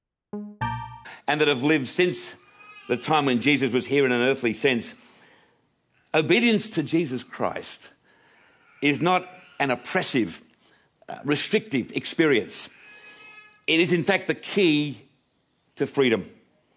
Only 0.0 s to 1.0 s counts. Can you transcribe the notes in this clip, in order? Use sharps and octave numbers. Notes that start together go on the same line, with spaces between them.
G#3
B1 A#2 A5 A#5 D6 G6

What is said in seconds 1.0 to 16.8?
and that have lived since the time when Jesus was here in an earthly sense, obedience to Jesus Christ is not an oppressive, uh, restrictive experience. It is, in fact, the key to freedom.